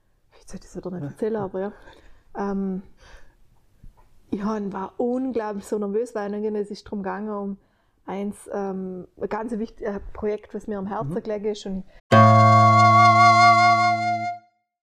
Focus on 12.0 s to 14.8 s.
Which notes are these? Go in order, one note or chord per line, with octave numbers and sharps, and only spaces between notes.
A2 F5 C#6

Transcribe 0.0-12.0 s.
ich sollte das wieder nicht erzählen, aber ja, ähm, ich hab- war unglaublich so nervös, weil dann es ist darum gegangen, um eins, ähm, ein ganz wichtiges Projekt, was mir am Herzen gelegen ist und